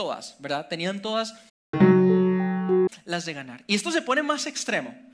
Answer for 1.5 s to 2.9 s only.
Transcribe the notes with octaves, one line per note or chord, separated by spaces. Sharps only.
D#3
F#3 F#4
A4
G5
F#4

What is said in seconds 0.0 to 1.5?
todas, ¿verdad? Tenían todas